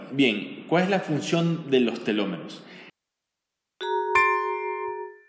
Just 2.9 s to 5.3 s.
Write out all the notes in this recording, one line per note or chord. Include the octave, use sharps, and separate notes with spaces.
F#4 G#4 A#5
C6 A6 D7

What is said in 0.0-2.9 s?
Bien, ¿cuál es la función de los telómeros?